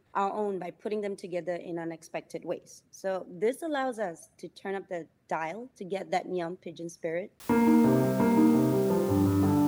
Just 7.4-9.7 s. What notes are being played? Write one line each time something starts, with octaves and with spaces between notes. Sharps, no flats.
A#3
D#4
C3
G3
A#3
D#4
C3
G3
F3
G2
G2
D3